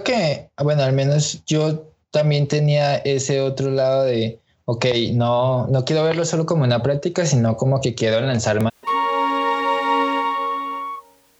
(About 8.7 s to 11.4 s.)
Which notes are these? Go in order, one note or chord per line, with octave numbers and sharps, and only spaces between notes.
C#4 A#4 A#5 C#6